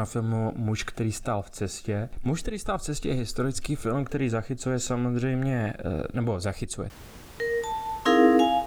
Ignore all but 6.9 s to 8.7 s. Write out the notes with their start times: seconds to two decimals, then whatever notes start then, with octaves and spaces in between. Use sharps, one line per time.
7.40 A#4
7.64 A5
8.05 C4 D#4 E4 G#4 A#4 F5
8.39 F5 G#5